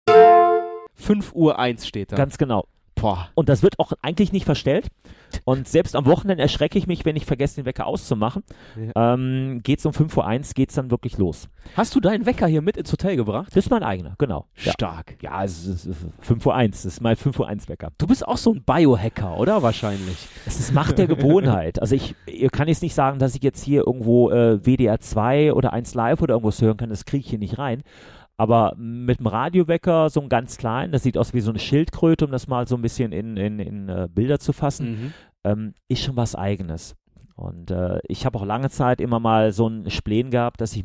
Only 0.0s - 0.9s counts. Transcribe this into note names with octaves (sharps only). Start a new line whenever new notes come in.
F4 A4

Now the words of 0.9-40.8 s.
5 Uhr 1 steht da. ganz genau. Boah. Und das wird auch eigentlich nicht verstellt. Und selbst am Wochenende erschrecke ich mich, wenn ich vergesse, den Wecker auszumachen. Ähm, geht's um 5 Uhr 1, geht's dann wirklich los. Hast du deinen Wecker hier mit ins Hotel gebracht? Das ist mein eigener, genau. Ja. Stark. Ja, es ist, es ist 5 Uhr 1, das ist mein 5 Uhr 1 Wecker. Du bist auch so ein Biohacker, oder? Wahrscheinlich. Es ist Macht der Gewohnheit. Also ich, ich kann jetzt nicht sagen, dass ich jetzt hier irgendwo äh, WDR 2 oder 1 Live oder irgendwas hören kann, das kriege ich hier nicht rein. Aber mit dem Radiowecker, so ein ganz klein, das sieht aus wie so eine Schildkröte, um das mal so ein bisschen in, in, in äh, Bilder zu fassen, Mhm. ähm, ist schon was Eigenes. Und äh, ich habe auch lange Zeit immer mal so ein Spleen gehabt, dass ich